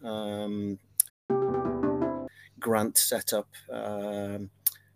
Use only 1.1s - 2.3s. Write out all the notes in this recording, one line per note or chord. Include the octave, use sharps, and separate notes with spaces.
C3 G4
G4
E2
G4
E2 E4
C3 D4
C4 E4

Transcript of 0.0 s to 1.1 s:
Um,